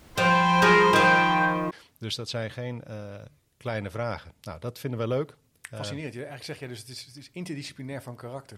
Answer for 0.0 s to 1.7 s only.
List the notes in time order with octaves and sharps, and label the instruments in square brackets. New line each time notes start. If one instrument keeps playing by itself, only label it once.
[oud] F3 [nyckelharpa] C5 B5 [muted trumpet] G5
[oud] F3 G#4 [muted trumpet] A#4
[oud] D#3 F3 [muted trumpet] G5